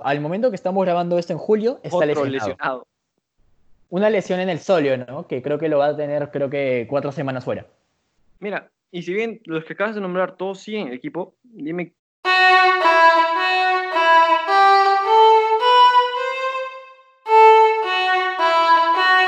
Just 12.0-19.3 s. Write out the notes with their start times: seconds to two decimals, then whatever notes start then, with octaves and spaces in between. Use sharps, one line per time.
12.25 F#4
12.81 E4
13.37 F#4
13.92 E4
14.49 G4
15.05 A4
15.60 B4
16.16 C5
17.28 A4
17.84 F#4
18.40 E4
18.96 F#4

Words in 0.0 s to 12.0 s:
Al momento que estamos grabando esto en julio, está Otro lesionado. lesionado. Una lesión en el solio, ¿no? Que creo que lo va a tener, creo que cuatro semanas fuera. Mira, y si bien los que acabas de nombrar todos siguen en el equipo, dime